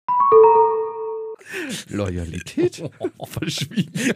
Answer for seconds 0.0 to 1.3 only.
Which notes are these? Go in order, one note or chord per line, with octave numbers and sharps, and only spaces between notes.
B5
C#6
A4
A#5
A4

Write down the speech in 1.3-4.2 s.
Loyalität, verschwiegen.